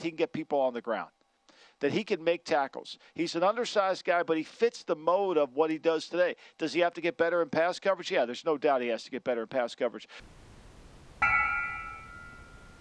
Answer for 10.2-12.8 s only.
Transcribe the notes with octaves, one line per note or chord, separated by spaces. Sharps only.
E6 F6 B6 C#7 D7 E7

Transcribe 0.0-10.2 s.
he can get people on the ground, that he can make tackles. He's an undersized guy, but he fits the mode of what he does today. Does he have to get better in pass coverage? Yeah, there's no doubt he has to get better in pass coverage.